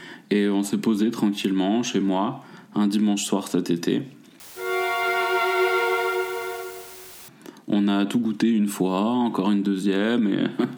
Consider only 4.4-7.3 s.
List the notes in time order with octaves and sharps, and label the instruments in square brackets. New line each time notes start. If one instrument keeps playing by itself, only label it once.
[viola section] F#4 A#4 F5